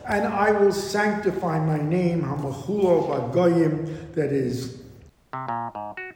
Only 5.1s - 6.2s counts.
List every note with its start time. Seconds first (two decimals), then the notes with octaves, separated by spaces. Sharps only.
5.33 C3
5.48 A#2
5.75 G#2
5.97 F#4